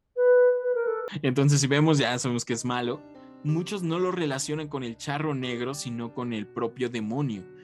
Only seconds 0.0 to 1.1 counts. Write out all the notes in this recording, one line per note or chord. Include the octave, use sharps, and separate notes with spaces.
B4
B4
A#4
A4